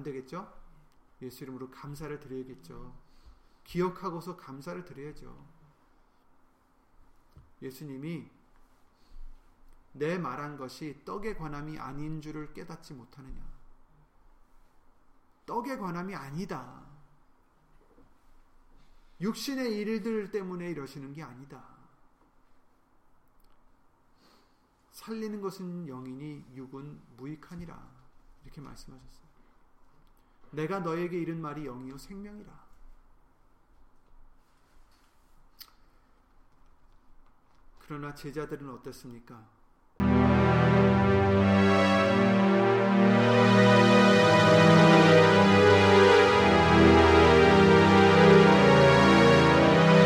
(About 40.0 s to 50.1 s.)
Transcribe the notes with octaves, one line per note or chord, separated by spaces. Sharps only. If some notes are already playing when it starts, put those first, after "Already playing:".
Already playing: E2 B2 G3
G2 G3
C#5 E5
A#2 G3
A#2 G3 B4 D#5
B4 D#5
G#2 E3 G3
G4 A#4
G2 G3 G#4 B4
G4 A#4
E2 B2 G3 E4 G#4
G4 A#4
G2 E3 G3
G#4 B4
E2 C#3 E3 G3 A#4 C#5
G2 E3 G3 B4 D#5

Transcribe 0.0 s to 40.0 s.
되겠죠? 예수 이름으로 감사를 드려야겠죠. 기억하고서 감사를 드려야죠. 예수님이 내 말한 것이 떡의 관함이 아닌 줄을 깨닫지 못하느냐. 떡의 관함이 아니다. 육신의 일들 때문에 이러시는 게 아니다. 살리는 것은 영이니 육은 무익하니라. 이렇게 말씀하셨어요. 내가 너에게 이른 말이 영이요 생명이라. 그러나 제자들은 어떻습니까?